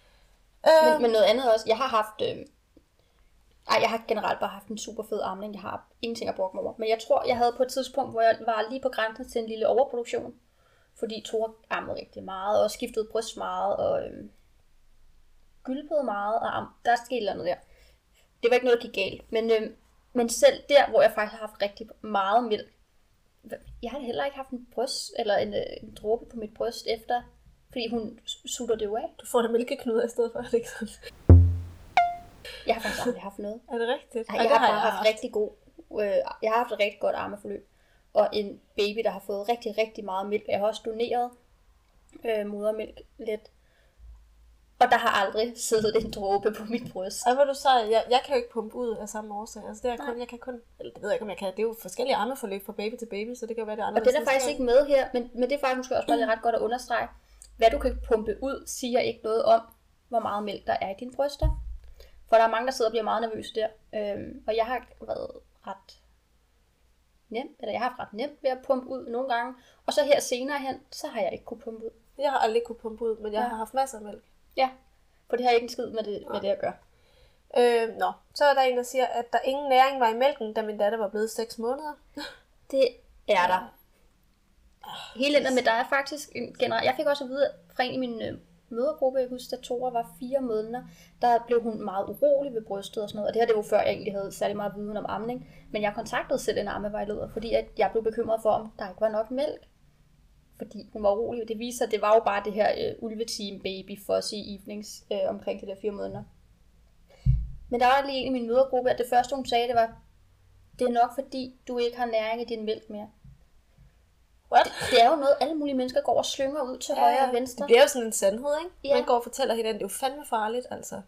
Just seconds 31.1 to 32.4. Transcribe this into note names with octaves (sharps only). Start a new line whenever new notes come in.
F2
F5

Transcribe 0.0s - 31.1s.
Øh, Men, men noget andet også, jeg har haft... Øh... Ej, jeg har generelt bare haft en super fed armning. Jeg har ingenting at brokke mig over. Men jeg tror, jeg havde på et tidspunkt, hvor jeg var lige på grænsen til en lille overproduktion. Fordi Tore ammede rigtig meget, og skiftede bryst meget, og øh... gylpede meget, og der skete noget der. Det var ikke noget, der gik galt. Men, øh... men selv der, hvor jeg faktisk har haft rigtig meget mælk, jeg har heller ikke haft en bryst, eller en, øh, en dråbe på mit bryst efter, fordi hun sutter det jo af. du får da mælkeknuder i stedet for, er det ikke sådan?